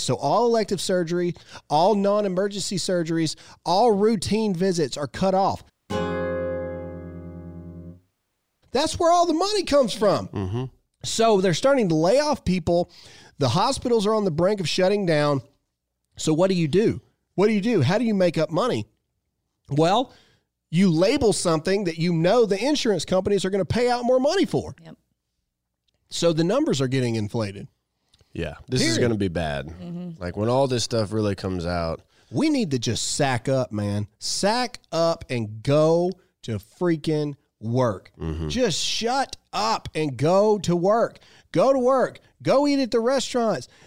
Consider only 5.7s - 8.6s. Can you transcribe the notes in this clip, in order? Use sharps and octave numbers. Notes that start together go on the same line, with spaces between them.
F2 E3 F#4 G#4 C5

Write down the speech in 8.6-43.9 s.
That's where all the money comes from. Mm-hmm. So, they're starting to lay off people. The hospitals are on the brink of shutting down. So, what do you do? What do you do? How do you make up money? Well, you label something that you know the insurance companies are going to pay out more money for. Yep. So the numbers are getting inflated. yeah, this is going to be bad. Mm-hmm. Like when all this stuff really comes out. We need to just sack up, man. Sack up and go to freaking work. Mm-hmm. Just shut up and go to work. Go to work. Go eat at the restaurants.